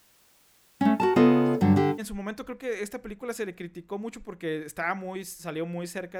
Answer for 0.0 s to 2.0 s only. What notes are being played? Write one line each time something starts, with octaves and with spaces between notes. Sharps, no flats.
A3 C#4
F#4 A#4 A5
C#3 B3 F4 A4 D#5
G2 D3 F#3
D3 G4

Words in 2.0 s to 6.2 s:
en su momento creo que esta película se le criticó mucho porque estaba muy, salió muy cerca